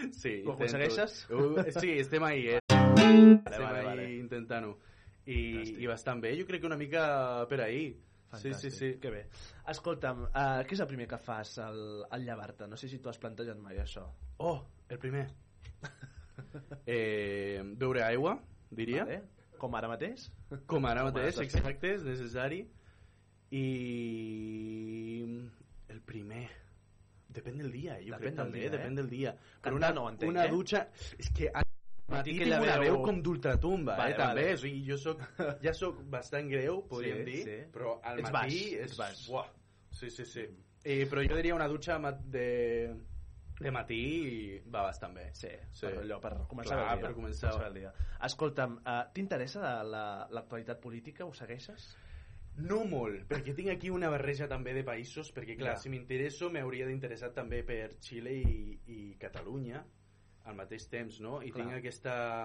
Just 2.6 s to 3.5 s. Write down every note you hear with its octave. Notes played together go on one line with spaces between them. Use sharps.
G2 C3
A3 E4 G#4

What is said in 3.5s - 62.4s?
Vale, estem vale, ahí vale. intentant-ho. I, I bastant bé, jo crec que una mica per ahí. Sí, sí, sí. Que bé. Escolta'm, uh, què és el primer que fas al, al llevar-te? No sé si tu has plantejat mai això. Oh, el primer. eh, beure aigua, diria. Vale. Com ara mateix? Com ara Com mateix, ara estàs fent. exacte, és necessari. I el primer depèn del dia, jo Depèn crec del també, dia, eh? depèn del dia. Però una, no entenc, una eh? dutxa... És que aquella tinc una veu- veu com d'ultratumba, Vale, eh, també. vale. O sigui, jo soc, ja soc bastant greu, podríem Sí, dir, sí. però al Ets matí baix, és... baix. Sí, sí, sí. Eh, però jo diria una dutxa de, de matí i va bastant bé. Sí, per allò, per començar Clar, el dia. per començar. el dia. Escolta'm, uh, t'interessa la- l'actualitat política? Ho segueixes? No molt, perquè tinc aquí una barreja també de països, perquè clar, Ja. si m'interesso m'hauria d'interessar també per Xile i, i Catalunya al mateix temps, no? I Clar. tinc aquesta...